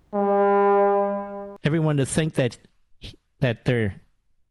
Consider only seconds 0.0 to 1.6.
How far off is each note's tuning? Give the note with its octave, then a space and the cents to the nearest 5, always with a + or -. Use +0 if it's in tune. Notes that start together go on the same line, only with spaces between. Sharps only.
G3 +40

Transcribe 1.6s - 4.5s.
everyone to think that that they're